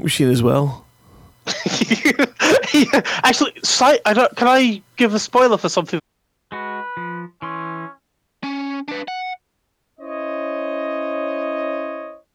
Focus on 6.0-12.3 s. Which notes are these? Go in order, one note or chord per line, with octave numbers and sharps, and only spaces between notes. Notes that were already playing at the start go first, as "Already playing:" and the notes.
G#3 F#4 B4
F3
E3 C#4 C6
C#4
D4 B4
F#5
C#4 E4 C5 C#5 D#5